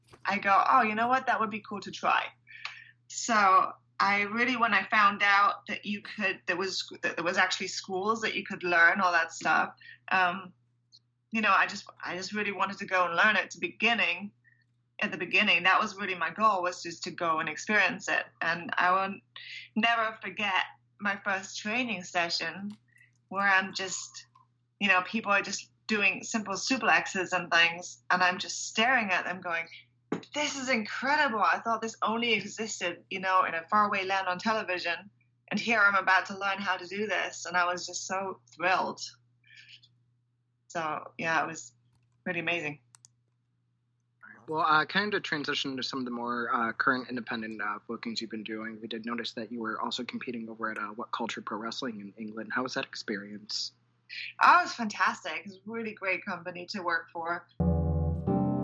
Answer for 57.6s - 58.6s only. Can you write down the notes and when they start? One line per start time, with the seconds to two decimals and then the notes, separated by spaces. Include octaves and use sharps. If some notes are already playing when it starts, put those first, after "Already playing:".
Already playing: E2 D3 F3
58.27 C3 G3 A#3 D4